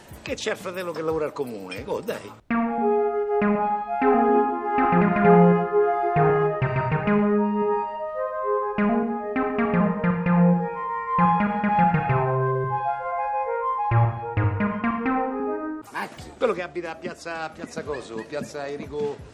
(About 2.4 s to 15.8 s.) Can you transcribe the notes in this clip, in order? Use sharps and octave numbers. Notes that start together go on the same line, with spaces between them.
A#3 F5
G#5
G#4
F5
G#4
G#4
G#3 G#4
G#5
G#5
F5
C4 G#4
A#3 G#5
C4 F4
F4
G#4
C4 F4
F3 F4
G#3
F5
G#3
F3 G#4
F4
F4
G#4
F5
F4
D#3 G#4
D#5
D#5
C3 A#5
C3 D#5
D#3 G#4
G#3 D#5
G#4
A#5
G#4
A#5
D#5
D#5
C5
C5
G#4
G#4
G#3 G#4
A#3 G#4
G#4
D#5
C4 G#4
G#4
A#3
D#5
F3
G#3 A#4
A#4
F3
G#5
F3 A#4
G#5
A#4
C6
A#4
C6
F3 G#5
A#4
G#3
G#5
G#3 G#5
F3 F5
D#3 G#5
C3 C5
C5
C5
C5
G#5
F5
C5
G#5
C5
A#4
C6
G#5
A#2 G#5
G#5
A#4
G#2 A#4
A#4
G#3
C6
A#3 C6
A#4
C4
A#4
G#4
D#4
D#4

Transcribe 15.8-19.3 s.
Macchi. Quello che abita a piazza, piazza Coso, piazza Enrico,